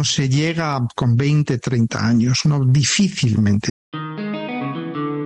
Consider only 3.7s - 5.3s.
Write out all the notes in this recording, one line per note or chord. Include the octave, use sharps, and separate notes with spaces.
D#3
G#3
D#4
B3
C#3
E3
D3